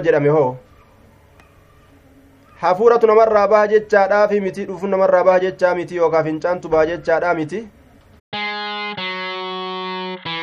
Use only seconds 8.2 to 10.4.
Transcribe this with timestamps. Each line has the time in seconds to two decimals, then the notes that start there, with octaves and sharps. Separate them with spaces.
8.33 G#3
8.98 F#3
10.26 E3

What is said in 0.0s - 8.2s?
jedhame hoo hafuuratu namarraa baha jechaadhaafi miti dhufuun namarraa baha jechaa miti yookaa fincaantu baha jechaadhaa miti